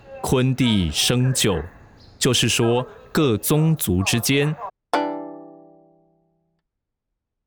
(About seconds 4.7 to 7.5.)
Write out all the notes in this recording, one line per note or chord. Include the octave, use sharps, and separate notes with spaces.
E3 G3 D4